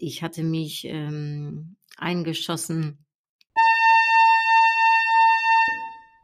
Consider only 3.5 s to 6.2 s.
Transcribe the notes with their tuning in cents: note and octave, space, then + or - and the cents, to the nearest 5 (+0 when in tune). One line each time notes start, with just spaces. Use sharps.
A5 +45